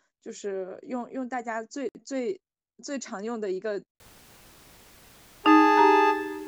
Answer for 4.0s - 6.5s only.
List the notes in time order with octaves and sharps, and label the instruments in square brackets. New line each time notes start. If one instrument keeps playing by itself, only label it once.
[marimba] D#4 [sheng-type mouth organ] G#4 A5
[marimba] G4 A#5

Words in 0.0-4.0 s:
就是用用大家最最最常用的一个